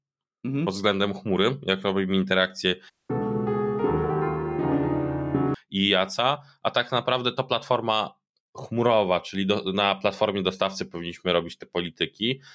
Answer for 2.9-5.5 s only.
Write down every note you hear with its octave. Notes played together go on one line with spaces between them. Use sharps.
C#2 B2 F#3 A4
G#4
A#4
D#2 D#3 F#3 A4
A4
F#4
G4
F4
E2 C#3 F3 D#4
D4
D#4
C#3 F#3